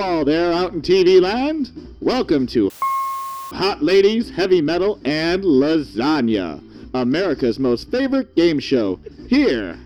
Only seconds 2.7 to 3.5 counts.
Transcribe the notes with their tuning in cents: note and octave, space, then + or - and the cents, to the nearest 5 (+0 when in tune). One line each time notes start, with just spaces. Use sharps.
C#6 -45